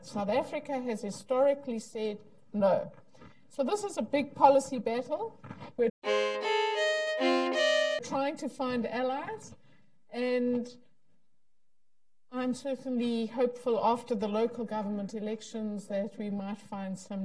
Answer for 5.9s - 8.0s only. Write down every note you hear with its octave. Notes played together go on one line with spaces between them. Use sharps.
G#3 C5
G#4 A4
D#5
C4 F4
D5 D#5